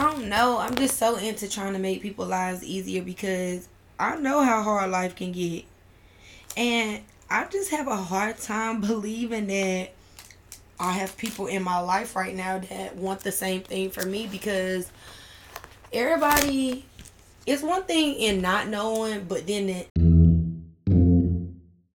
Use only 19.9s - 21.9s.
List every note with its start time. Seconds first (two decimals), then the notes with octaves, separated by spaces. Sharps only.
19.96 E2
20.87 G2
20.92 F2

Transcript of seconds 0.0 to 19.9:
don't know. I'm just so into trying to make people's lives easier because I know how hard life can get. And I just have a hard time believing that I have people in my life right now that want the same thing for me because everybody it's one thing in not knowing but then